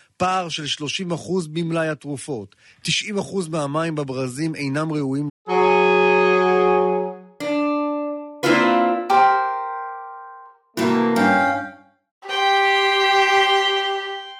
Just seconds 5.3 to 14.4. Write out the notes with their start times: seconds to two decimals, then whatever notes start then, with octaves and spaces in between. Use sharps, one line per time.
5.48 F#3 G#4
7.40 D4
8.43 A#3 C4 D4 E4 F4 B4
9.10 G4 A#4 C5
10.77 C3 E3 A3 A#3 E4 F#4
11.16 G2 C#4 F5 G5
12.28 G4 G5 C6